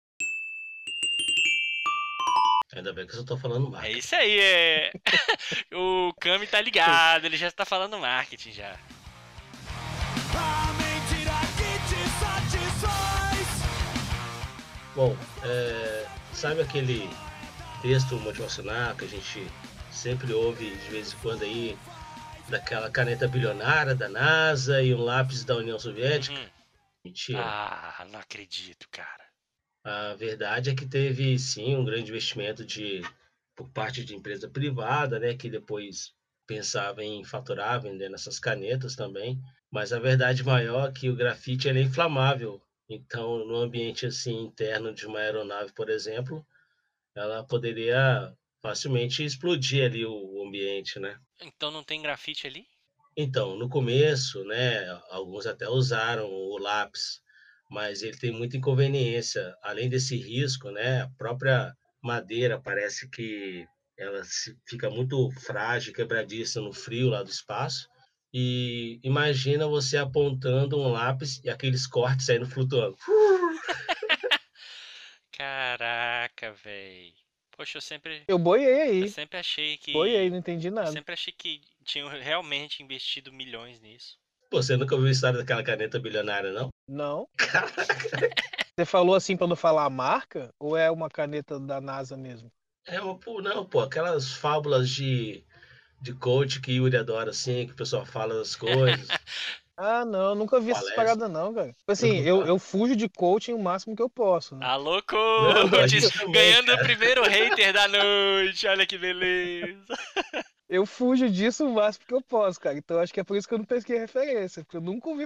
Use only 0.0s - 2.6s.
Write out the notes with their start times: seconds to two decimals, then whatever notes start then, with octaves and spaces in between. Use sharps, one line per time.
0.20 E7
0.87 F7
1.03 F7
1.19 G7
1.28 F7
1.37 E7
1.45 D7
1.86 D6
2.20 C6
2.27 B5
2.36 A5
2.45 B5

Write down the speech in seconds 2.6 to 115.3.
Ainda bem que eu só tô falando É marketing. isso aí, é. o Cami tá ligado, ele já tá falando marketing já. Bom, é, sabe aquele texto motivacional que a gente sempre ouve de vez em quando aí, daquela caneta bilionária da NASA e um lápis da União Soviética? Uhum. Mentira. Ah, não acredito, cara. A verdade é que teve sim um grande investimento de por parte de empresa privada, né, que depois pensava em faturar vendendo essas canetas também. Mas a verdade maior é que o grafite é inflamável. Então, no ambiente assim interno de uma aeronave, por exemplo, ela poderia facilmente explodir ali o ambiente, né? Então não tem grafite ali? Então, no começo, né, alguns até usaram o lápis, mas ele tem muita inconveniência. Além desse risco, né, a própria madeira parece que ela fica muito frágil, quebradiça no frio lá do espaço. E imagina você apontando um lápis e aqueles cortes saindo flutuando. Caraca, velho. Poxa, eu sempre. Eu boiei aí. Eu sempre achei que. Boiei, não entendi Eu nada. sempre achei que tinham realmente investido milhões nisso. Pô, Você nunca ouviu a história daquela caneta bilionária, não? Não. Você falou assim pra não falar a marca? Ou é uma caneta da NASA mesmo? É uma, pô, não, pô, aquelas fábulas de, de coach que Yuri adora, assim, que o pessoal fala das coisas. Ah, não, nunca vi essas Palestra. paradas não, cara. Tipo Assim, eu, eu fujo de coaching o máximo que eu posso. Né? Alô, Não, coach! Ganhando o cara. primeiro hater da noite, olha que beleza. Eu fujo disso o máximo que eu posso, cara. Então acho que é por isso que eu não pesquei referência, porque eu nunca ouvi